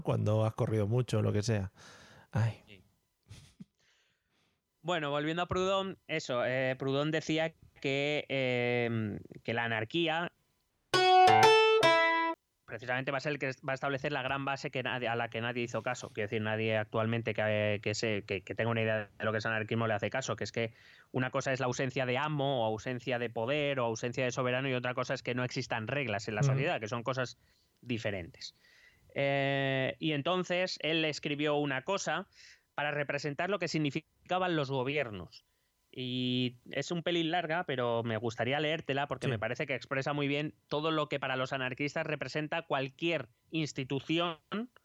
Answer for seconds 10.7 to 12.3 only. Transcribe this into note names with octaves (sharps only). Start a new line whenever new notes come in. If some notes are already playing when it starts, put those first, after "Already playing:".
F#4
A2
A4
E4